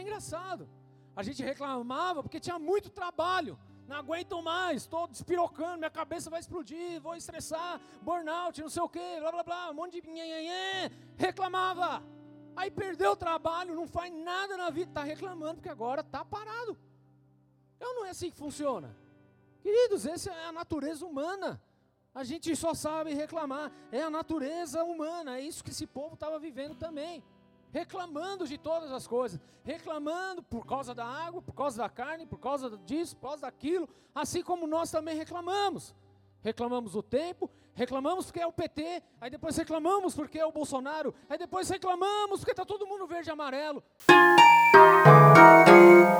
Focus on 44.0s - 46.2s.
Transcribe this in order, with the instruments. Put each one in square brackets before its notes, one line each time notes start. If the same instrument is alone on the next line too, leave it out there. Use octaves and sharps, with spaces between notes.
[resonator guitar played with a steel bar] F4 [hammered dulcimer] G#5
[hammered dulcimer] A5 [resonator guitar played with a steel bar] A#5 [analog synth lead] D7
[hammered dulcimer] D#4 F4 D#5 [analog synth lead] G4
[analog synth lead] D3 [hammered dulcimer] E3 G#3 D6
[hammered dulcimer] D#4 F#4 [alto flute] E4 [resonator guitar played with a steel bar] A#4 [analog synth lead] C#7
[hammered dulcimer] F3 [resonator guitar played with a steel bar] G3 G#4 [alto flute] F4